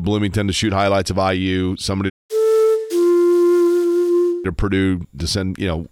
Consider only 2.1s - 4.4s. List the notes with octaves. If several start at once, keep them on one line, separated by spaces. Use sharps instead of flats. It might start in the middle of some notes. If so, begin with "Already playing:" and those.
A4
F4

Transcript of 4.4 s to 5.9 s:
to Purdue to send, you know,